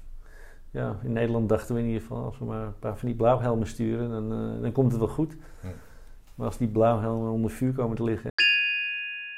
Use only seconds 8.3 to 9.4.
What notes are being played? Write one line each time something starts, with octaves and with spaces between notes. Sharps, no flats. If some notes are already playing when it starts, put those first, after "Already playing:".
G#6 A6 D#7 F7